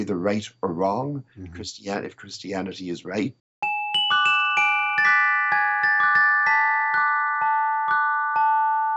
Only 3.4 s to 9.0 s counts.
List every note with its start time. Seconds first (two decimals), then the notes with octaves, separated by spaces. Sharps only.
3.62 G#5 E7
3.94 F#7
4.10 D6 F#6
4.26 E7
4.57 G#5 D7
4.98 A6
5.05 D6 F#6 B6
5.52 G#5 G#6
5.83 A6
6.00 D6 F#6
6.15 A6
6.46 A5 B6
6.94 D6 F#6
7.42 A5
7.88 D6 F#6
8.36 A5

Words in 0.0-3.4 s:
either right or wrong. Mm-hmm. Christian, if Christianity is right,